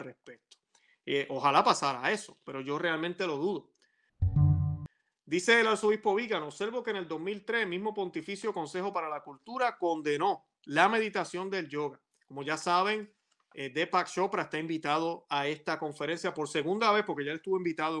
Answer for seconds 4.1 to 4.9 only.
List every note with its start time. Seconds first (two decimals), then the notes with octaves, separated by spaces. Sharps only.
4.22 F#2
4.36 D3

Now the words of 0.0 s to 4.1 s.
respecto. Eh, ojalá pasara eso, pero yo realmente lo dudo.